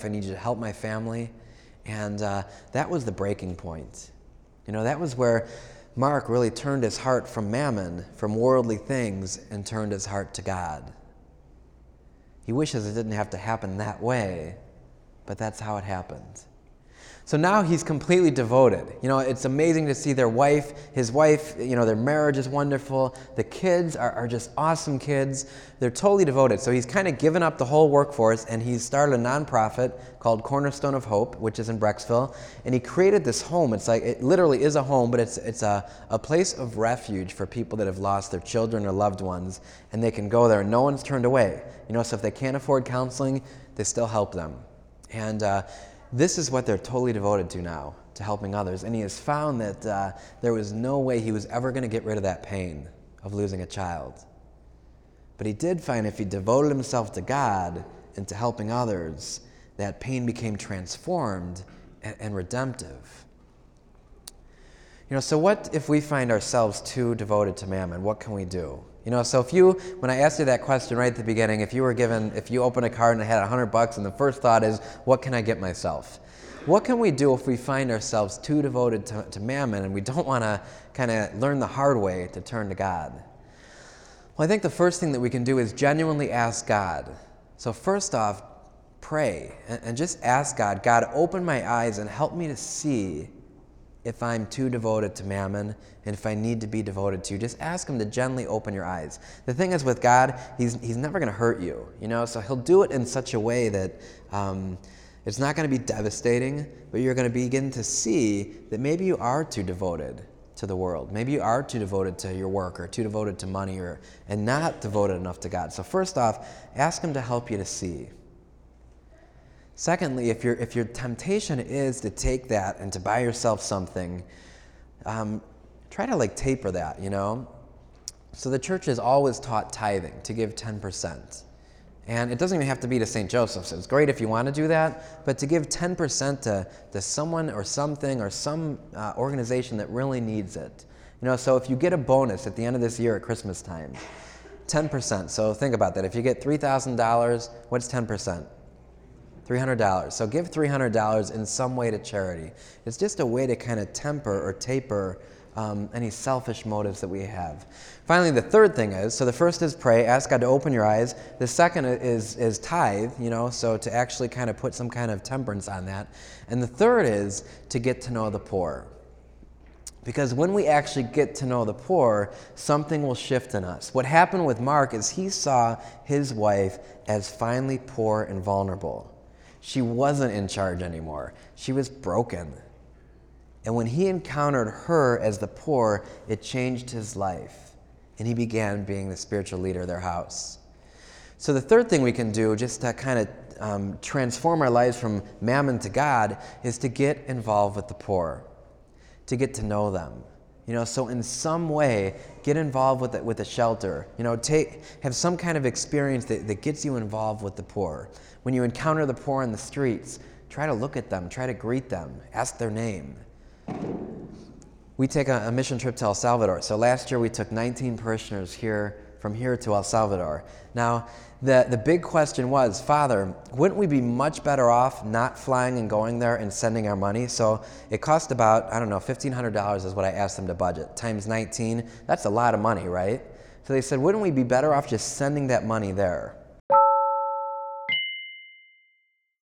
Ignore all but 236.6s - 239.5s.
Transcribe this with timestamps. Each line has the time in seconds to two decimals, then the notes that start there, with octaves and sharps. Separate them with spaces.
236.70 C#5 A5 E6
237.89 C7 F#7